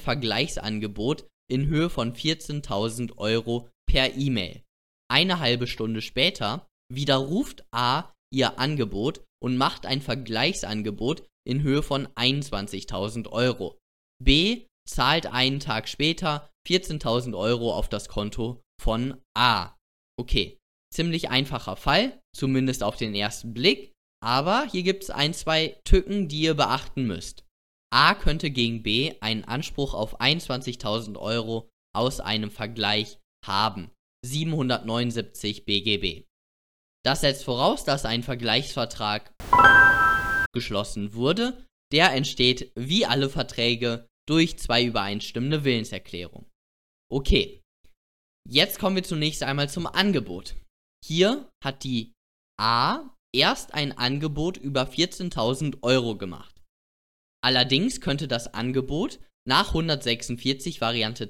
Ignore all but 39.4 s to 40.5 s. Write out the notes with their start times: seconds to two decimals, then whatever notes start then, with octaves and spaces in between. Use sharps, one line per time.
39.53 B5
39.59 E6
39.64 G6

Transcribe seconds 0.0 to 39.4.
Vergleichsangebot in Höhe von 14.000 Euro per E-Mail. Eine halbe Stunde später widerruft A ihr Angebot und macht ein Vergleichsangebot in Höhe von 21.000 Euro. B zahlt einen Tag später 14.000 Euro auf das Konto von A. Okay, ziemlich einfacher Fall, zumindest auf den ersten Blick, aber hier gibt es ein, zwei Tücken, die ihr beachten müsst. A könnte gegen B einen Anspruch auf 21.000 Euro aus einem Vergleich haben. 779 BGB. Das setzt voraus, dass ein Vergleichsvertrag